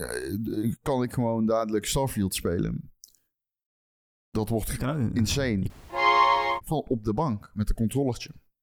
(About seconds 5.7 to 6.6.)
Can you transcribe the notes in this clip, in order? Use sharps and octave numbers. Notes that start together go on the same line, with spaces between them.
F4 G#4 C#5 A#5 C6 C#6